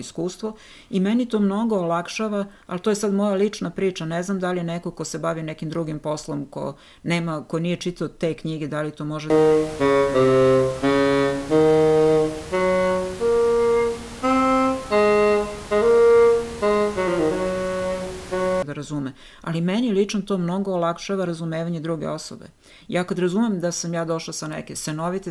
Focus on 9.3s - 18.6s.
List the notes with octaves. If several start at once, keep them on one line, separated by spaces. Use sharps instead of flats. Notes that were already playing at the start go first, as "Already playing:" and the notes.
Already playing: D#3
C#3
C3
C#3
D#3
F#3
A#3
C4
G#3
G#3
A#3
G#3
F#3
F3
D#3
F#3
F#3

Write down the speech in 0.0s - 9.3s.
iskustvo i meni to mnogo olakšava, ali to je sad moja lična priča, ne znam da li je neko ko se bavi nekim drugim poslom, ko, nema, ko nije čitao te knjige, da li to može